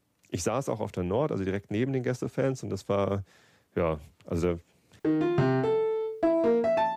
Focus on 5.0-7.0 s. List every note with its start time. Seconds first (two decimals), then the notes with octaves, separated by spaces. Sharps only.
5.05 D#3
5.21 F4
5.38 C3
5.63 A4
6.23 E4
6.44 A#3
6.64 E5
6.77 A5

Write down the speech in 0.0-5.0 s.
ich saß auch auf der Nord, also direkt neben den Gästefans und das war, ja, also